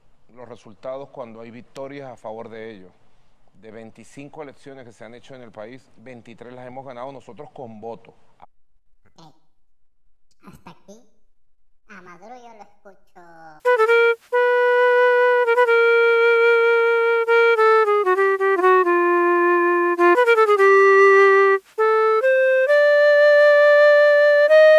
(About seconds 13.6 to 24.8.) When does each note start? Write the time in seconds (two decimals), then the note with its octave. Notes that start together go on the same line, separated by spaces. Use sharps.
13.65 B4
13.78 A4
13.87 A#4
14.32 B4
15.46 A#4
15.56 B4
15.66 A#4
17.27 A#4
17.57 A4
17.86 G#4
18.05 F#4
18.16 G4
18.39 G4
18.57 F4
18.62 F#4
18.85 F4
19.97 F4
20.16 B4
20.26 A#4
20.36 A4
20.47 G#4
20.58 G4
21.78 A4
22.22 C5
22.68 D5
24.49 D#5